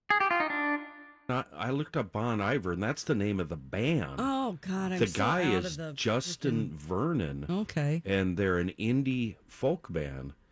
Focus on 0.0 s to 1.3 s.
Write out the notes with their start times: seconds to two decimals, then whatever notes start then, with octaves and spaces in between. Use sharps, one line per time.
0.10 G#4
0.20 G4
0.31 F4
0.40 D#4
0.50 D4